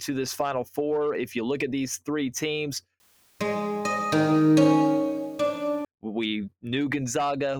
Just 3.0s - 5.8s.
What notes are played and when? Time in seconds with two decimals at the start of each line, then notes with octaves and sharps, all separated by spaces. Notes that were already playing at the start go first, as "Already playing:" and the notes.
3.40 G#3
3.85 D#5
4.12 D#3
4.57 C#4
5.39 D4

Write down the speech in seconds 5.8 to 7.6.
we knew Gonzaga,